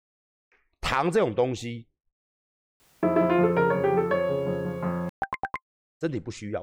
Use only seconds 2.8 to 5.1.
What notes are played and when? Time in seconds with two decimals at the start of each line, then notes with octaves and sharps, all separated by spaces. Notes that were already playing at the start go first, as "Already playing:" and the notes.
3.03 F2 E4
3.16 F3 E4
3.29 F4
3.39 F2 A4
3.56 C#3 A#4
3.70 F2 C#5
3.84 G4
3.93 F3 A4
4.11 F2 C#5
4.29 C#3
4.47 F2
4.65 F3
4.83 F2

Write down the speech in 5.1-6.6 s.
身体不需要。